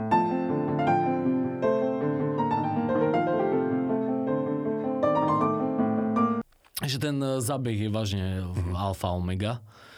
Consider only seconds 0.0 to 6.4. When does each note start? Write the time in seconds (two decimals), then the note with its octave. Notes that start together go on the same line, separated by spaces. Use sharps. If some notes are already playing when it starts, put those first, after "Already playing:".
Already playing: A2
0.11 F3 A5
0.30 C4
0.49 D3
0.68 D3
0.79 F5
0.87 F3 G5
1.06 C4
1.25 C3
1.44 C3
1.62 A3 C5
1.81 C4
2.01 D3
2.19 D3
2.38 A#3 A#5
2.51 A5
2.57 D#3
2.64 G5
2.76 A#3
2.89 C5
2.95 D#3
3.01 A#4
3.14 F3 F5
3.27 C5
3.33 A3
3.39 G4
3.52 C3 A4
3.71 C3
3.89 A3
4.08 C4
4.27 D3 C5
4.46 D3
4.65 A3
4.84 C4
5.03 D#3 D5
5.15 A#5
5.22 D#3
5.28 C6
5.40 A3 D6
5.60 C4
5.78 A2
5.97 A2
6.16 A#3 D6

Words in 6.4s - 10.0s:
Že ten zábeh je vážne alfa omega.